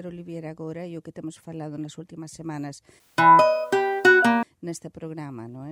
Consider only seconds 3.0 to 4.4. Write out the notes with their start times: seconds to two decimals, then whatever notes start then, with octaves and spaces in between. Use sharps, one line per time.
3.18 E3
3.39 D#5
3.72 G4
4.05 F#4
4.24 A#3